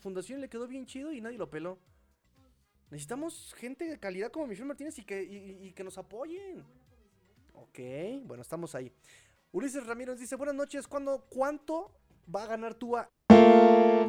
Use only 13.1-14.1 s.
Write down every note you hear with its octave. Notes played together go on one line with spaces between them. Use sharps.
A3 A#3 F4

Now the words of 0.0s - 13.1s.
fundación, le quedó bien chido y nadie lo peló. Necesitamos gente de calidad como Michelle Martínez y que, y- y- y que nos apoyen. Ok, bueno, estamos ahí. Ulises Ramírez dice: Buenas noches, ¿cuándo, ¿cuánto va a ganar Tua